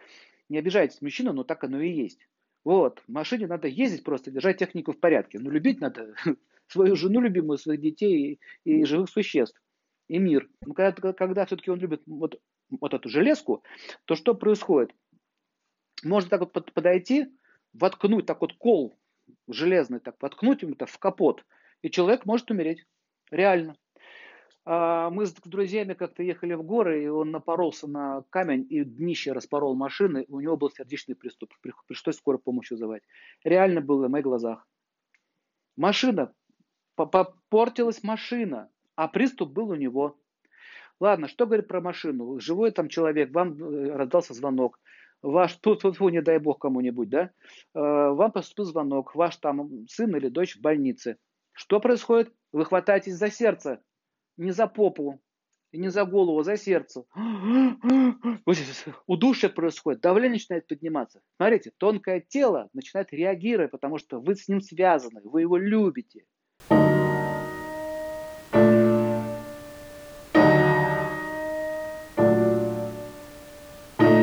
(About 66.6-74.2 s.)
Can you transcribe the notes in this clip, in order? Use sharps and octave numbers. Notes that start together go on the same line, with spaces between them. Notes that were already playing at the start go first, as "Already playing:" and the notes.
F#2 D3 G3 A#3 D#4
A#2 A3 D4
D#2 D3 F#3 D#4
A#2 F#3 A3 D4
A#2 A3 D#4